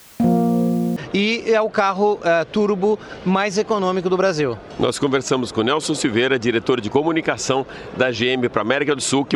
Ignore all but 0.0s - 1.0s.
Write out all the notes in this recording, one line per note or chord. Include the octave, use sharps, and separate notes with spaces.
F3 A#3